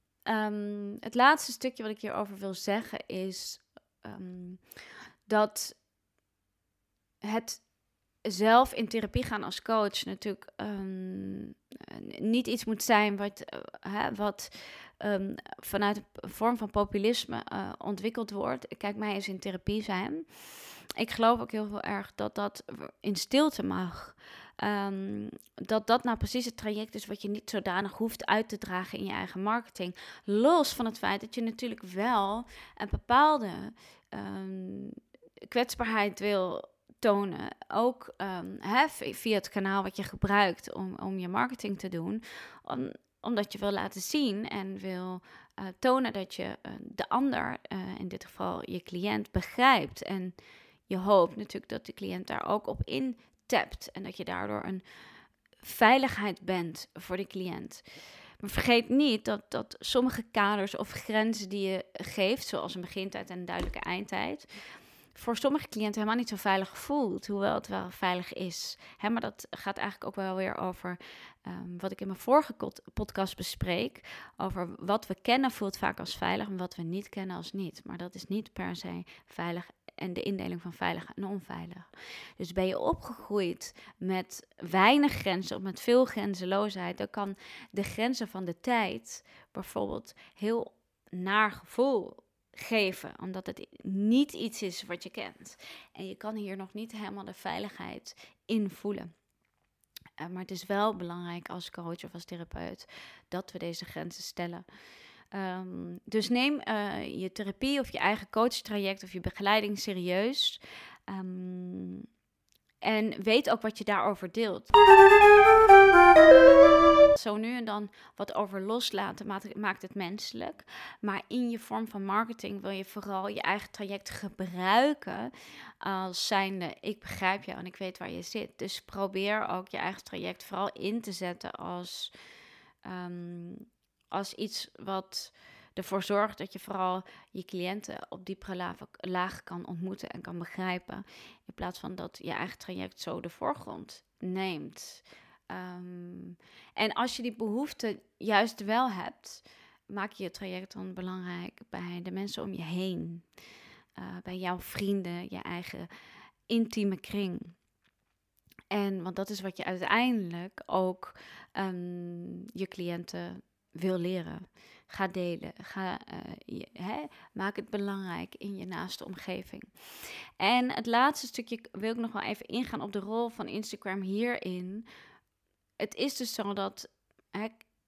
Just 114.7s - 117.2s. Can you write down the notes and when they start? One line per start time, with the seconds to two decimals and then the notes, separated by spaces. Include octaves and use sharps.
114.74 G#4 A#5
114.86 G4
114.90 A5
114.97 G4
115.06 G#4 A5
115.21 G#4 G#5
115.37 G5
115.45 A4
115.68 G4 G5
115.92 F4
116.16 E4 D#5
116.31 C5
116.47 C#5
116.63 D5